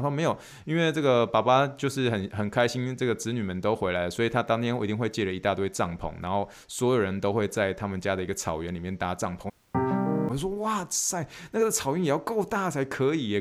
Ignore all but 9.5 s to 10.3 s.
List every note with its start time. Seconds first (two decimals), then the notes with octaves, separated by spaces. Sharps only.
9.74 C3 G4
9.91 G3
10.06 D#3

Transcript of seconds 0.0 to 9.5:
他说没有，因为这个爸爸就是很很开心，这个子女们都回来，所以他当天我一定会借了一大堆帐篷，然后所有人都会在他们家的一个草原里面搭帐篷。